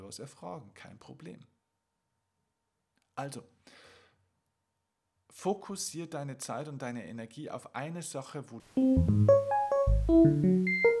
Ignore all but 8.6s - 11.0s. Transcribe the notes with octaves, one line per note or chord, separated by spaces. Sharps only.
C4
E2
G#2
C#5
G#5
C#5
G#1
E4
D3
F#3
C7
A#4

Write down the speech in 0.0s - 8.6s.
was erfragen, kein Problem. Also, Fokussier deine Zeit und deine Energie auf eine Sache, wo